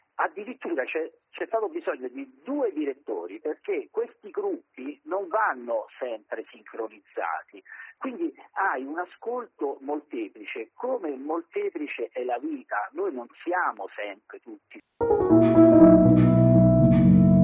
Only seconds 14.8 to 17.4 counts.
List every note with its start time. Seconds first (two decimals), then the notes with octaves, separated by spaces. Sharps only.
15.01 A#4
15.10 G#4
15.20 F#4
15.30 A#2 E4
15.55 A#2 E4
15.72 D#4
15.80 B1 E4
16.05 B2
16.30 B2
16.55 B1
16.79 F#1
17.05 F#2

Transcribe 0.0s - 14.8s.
addirittura c'è, c'è stato bisogno di due direttori perché questi gruppi non vanno sempre sincronizzati, quindi hai un ascolto molteplice, come molteplice è la vita, noi non siamo sempre tutti